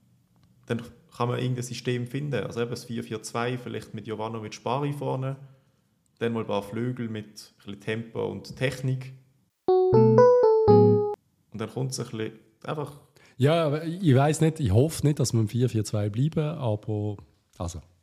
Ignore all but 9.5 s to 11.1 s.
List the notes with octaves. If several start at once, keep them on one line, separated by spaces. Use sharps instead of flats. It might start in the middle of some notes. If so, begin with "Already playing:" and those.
F#4
B2 A3 A4
B4
A4
A2 F#3 B3 G#4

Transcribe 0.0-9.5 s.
dann kann man irgendein System finden. Also eben das 4-4-2, vielleicht mit Jovanovic Bari vorne dann mal ein paar Flügel mit ein bisschen Tempo und Technik